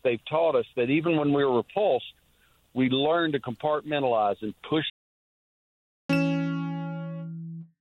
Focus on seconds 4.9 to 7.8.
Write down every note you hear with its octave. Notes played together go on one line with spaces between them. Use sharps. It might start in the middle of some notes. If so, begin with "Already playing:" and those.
E3 C#4 E7